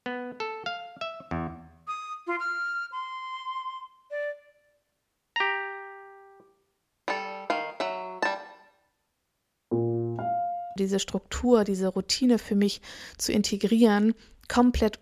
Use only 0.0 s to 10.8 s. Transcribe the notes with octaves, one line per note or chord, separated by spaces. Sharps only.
B3
A4
F5
E5
E2
D#6
F4
F6
C6
D5
G4 A#5
G3 A4
D#3 F5
F#3 E5
G3 A5
A#2
F5